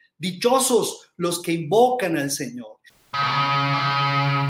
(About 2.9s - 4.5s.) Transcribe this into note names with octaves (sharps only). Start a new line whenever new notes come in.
C#3
B2
C#3
E3
C#3